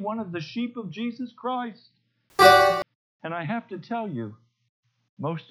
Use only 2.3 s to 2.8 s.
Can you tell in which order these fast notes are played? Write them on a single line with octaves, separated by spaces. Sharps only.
G4 F#4 D5